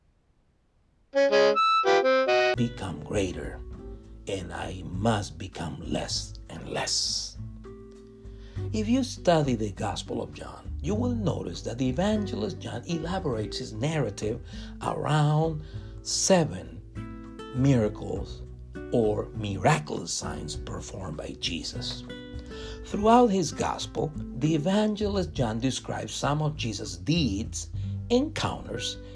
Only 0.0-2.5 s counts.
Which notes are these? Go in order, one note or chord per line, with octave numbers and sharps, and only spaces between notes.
C#4
G#3 C#4
E6
F4 G4 B4
C4
F#4 D#5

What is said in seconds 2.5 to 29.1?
become greater, and I must become less and less. If you study the Gospel of John, you will notice that the evangelist John elaborates his narrative around seven miracles or miraculous signs performed by Jesus. Throughout his gospel, the evangelist John describes some of Jesus' deeds, encounters,